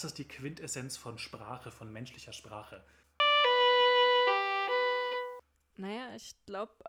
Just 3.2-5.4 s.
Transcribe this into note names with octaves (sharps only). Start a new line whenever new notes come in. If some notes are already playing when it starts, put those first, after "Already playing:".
Already playing: D5
B4
G4
B4